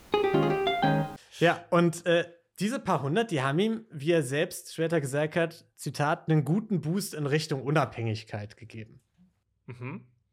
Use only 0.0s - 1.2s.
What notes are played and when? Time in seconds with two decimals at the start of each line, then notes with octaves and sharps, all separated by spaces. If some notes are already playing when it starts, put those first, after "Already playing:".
0.14 G#4
0.24 G4
0.33 D#3 G#3 C#4 F4
0.43 G#4
0.50 G4
0.67 F5
0.82 D#3 G#3 C#4 G5